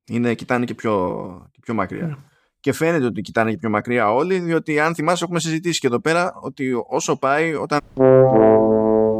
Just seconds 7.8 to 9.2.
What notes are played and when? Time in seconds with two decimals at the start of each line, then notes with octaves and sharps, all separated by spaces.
7.99 C3
8.32 A2
8.66 A2